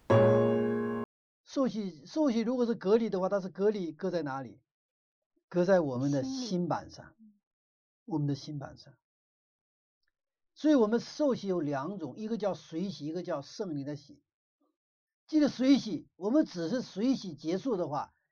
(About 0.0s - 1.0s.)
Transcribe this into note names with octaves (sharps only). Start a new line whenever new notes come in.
A#2 G#3 C#5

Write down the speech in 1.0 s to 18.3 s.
受洗，受洗如果是隔离的话，它是隔离搁在哪里？搁在我们的心板上，我们的心板上。所以，我们受洗有两种，一个叫水洗，一个叫圣灵的洗。这个水洗，我们只是水洗结束的话，